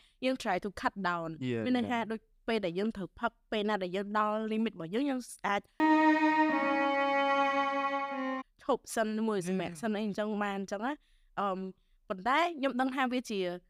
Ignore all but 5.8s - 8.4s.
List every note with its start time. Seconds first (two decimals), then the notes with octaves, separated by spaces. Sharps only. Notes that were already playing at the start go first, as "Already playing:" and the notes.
Already playing: D#4
6.53 C#4
8.11 C4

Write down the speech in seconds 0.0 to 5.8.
យើង try to cut down មានន័យថាដូចពេលដែលយើងត្រូវផឹកពេលណាដែលយើងដល់ limit របស់យើងយើងអាច